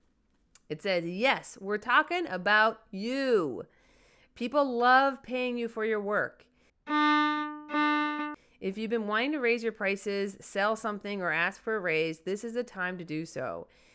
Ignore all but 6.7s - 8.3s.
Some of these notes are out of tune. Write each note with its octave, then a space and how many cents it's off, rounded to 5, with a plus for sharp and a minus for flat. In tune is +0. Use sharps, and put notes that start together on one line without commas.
D4 +35
D4 +30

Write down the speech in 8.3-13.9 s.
If you've been wanting to raise your prices, sell something, or ask for a raise, this is the time to do so.